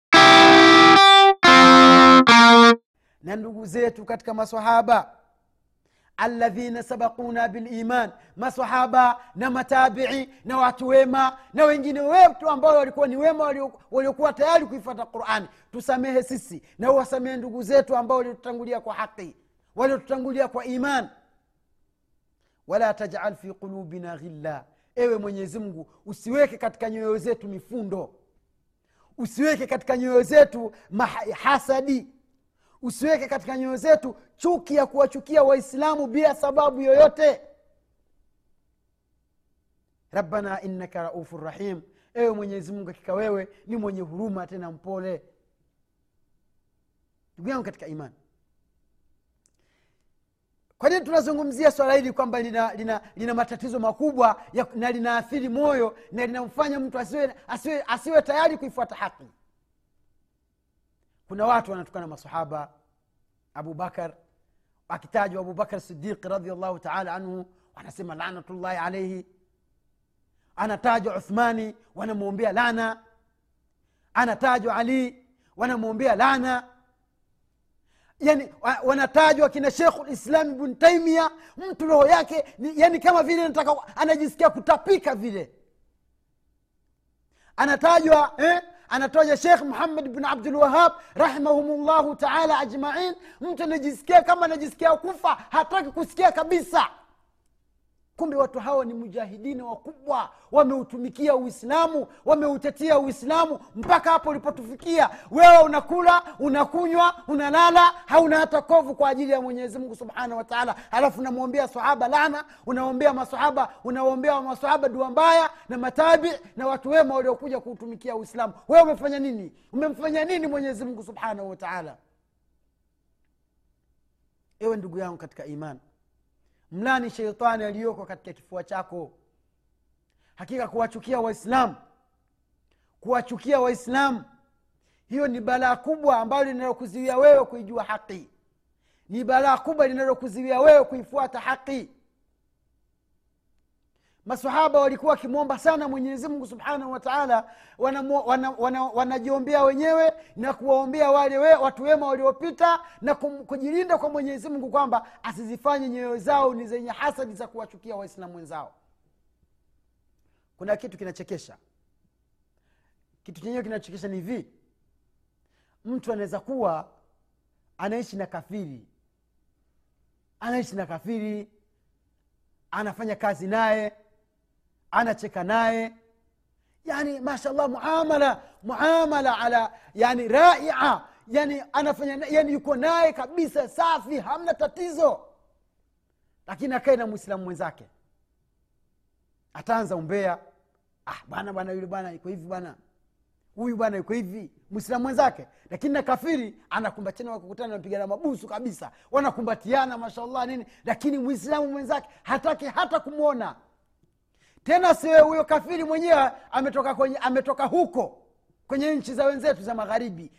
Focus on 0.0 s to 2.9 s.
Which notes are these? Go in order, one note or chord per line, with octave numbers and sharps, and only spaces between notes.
E4 G4
G4
C4 F4
A#3 A#4